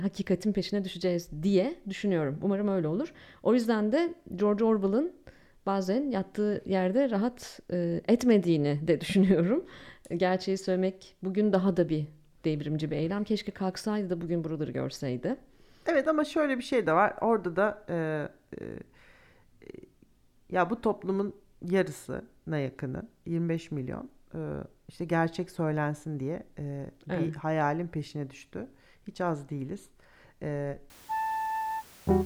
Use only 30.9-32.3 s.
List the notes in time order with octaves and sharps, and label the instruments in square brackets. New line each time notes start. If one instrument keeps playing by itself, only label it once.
[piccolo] A5
[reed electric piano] E2 G3 F#4